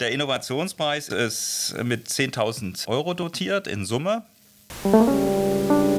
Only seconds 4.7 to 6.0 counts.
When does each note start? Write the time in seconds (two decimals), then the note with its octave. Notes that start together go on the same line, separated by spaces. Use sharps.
4.85 G3
4.94 A3
5.00 A#3
5.07 C#2 C#3 G3 C#4
5.70 D4